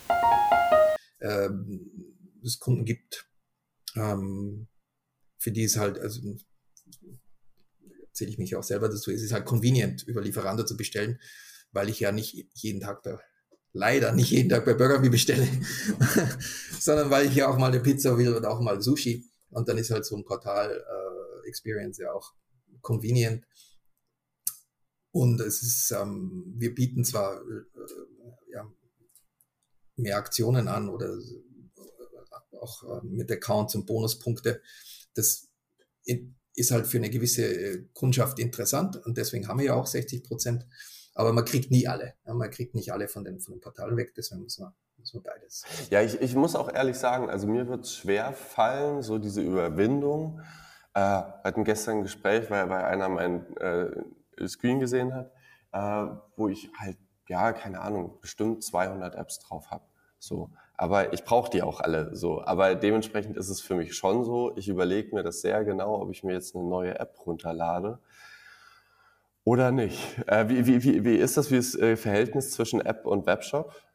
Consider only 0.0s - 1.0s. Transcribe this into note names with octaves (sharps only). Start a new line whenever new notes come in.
F5
A#5
G#5
F5
D#5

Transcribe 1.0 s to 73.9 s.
ähm, es Kunden gibt, ähm, für die es halt, also zähle ich mich auch selber dazu, es ist halt convenient, über Lieferando zu bestellen, weil ich ja nicht jeden Tag bei, leider nicht jeden Tag bei Burger Me bestelle, sondern weil ich ja auch mal eine Pizza will oder auch mal Sushi. Und dann ist halt so ein Portal-Experience äh, ja auch convenient. Und es ist, ähm, wir bieten zwar äh, ja, mehr Aktionen an oder äh, auch äh, mit Accounts und Bonuspunkte. Das ist halt für eine gewisse äh, Kundschaft interessant und deswegen haben wir ja auch 60 Prozent. Aber man kriegt nie alle. Ja, man kriegt nicht alle von den, von den Portalen weg, deswegen muss man so beides. Ja, ich, ich muss auch ehrlich sagen, also mir wird es schwer fallen, so diese Überwindung. Äh, hatten gestern ein Gespräch, weil, weil einer mein äh, Screen gesehen hat, äh, wo ich halt, ja, keine Ahnung, bestimmt 200 Apps drauf habe. So, aber ich brauche die auch alle so. Aber dementsprechend ist es für mich schon so, ich überlege mir das sehr genau, ob ich mir jetzt eine neue App runterlade Oder nicht? Äh, wie, wie, wie, wie ist das, wie ist äh, Verhältnis zwischen App und Webshop